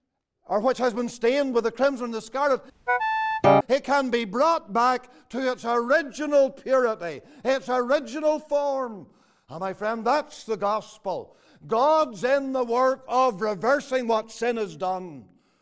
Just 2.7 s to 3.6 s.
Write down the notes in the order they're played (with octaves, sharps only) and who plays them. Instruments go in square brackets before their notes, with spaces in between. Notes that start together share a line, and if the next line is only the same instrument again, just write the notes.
[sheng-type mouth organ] B4 F#5
A5
[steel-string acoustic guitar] C#3 G3 D#5